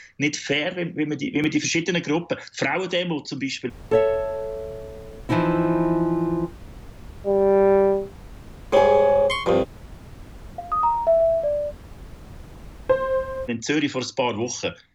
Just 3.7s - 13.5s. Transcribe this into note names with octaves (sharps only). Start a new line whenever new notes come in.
A4 C#5 E5
E3 F3 C4 D#4 E4
G3
G#2 G3 G#4 C#5
C6 C#6
C2 G2 F3
F5
D#6
A#5
E5
E5
D5
C5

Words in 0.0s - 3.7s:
nicht fair, wie, wie, man, die, wie man die verschiedenen Gruppen, die Frauendemo zum Beispiel